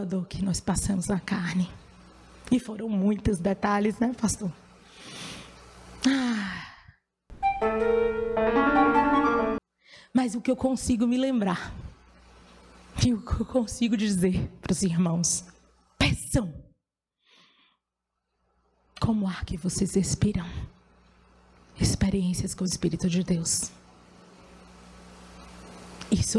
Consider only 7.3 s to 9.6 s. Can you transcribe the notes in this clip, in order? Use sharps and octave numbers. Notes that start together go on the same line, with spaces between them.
G5
A3 A4
A#4
A3
A#3
C#4
D4
C#4 G5
A#3
C#4 A5
D4
C#4 C#6
D6
A#3
A3